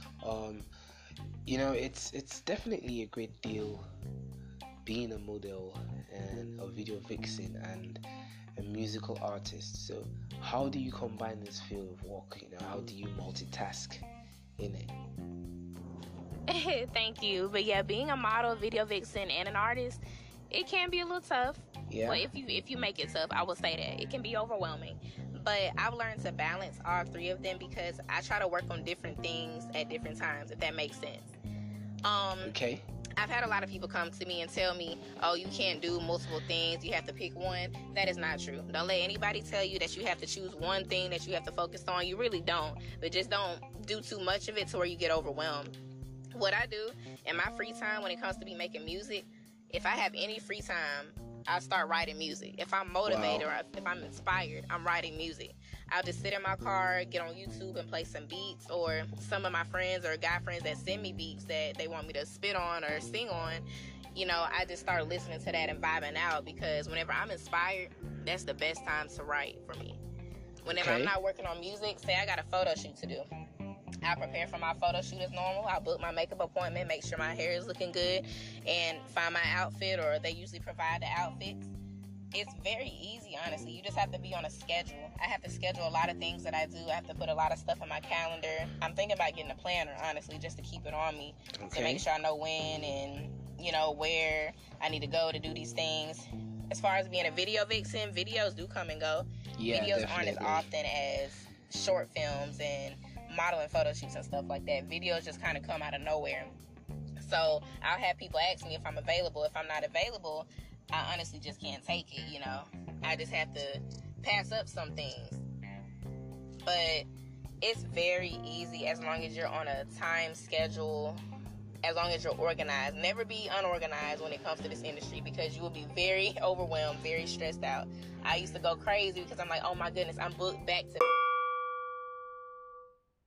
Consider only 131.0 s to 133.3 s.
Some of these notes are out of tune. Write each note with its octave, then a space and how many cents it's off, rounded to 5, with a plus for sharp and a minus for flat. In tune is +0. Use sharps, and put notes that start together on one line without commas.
B4 +20 D6 -20